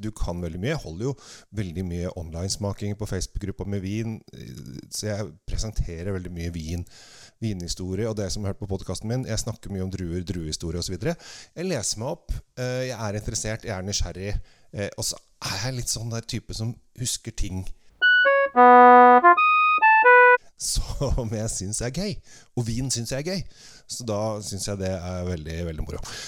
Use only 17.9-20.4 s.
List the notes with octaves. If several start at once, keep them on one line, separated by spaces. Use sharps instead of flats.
F#6
C#5
B3
F4
D#6
A5
B4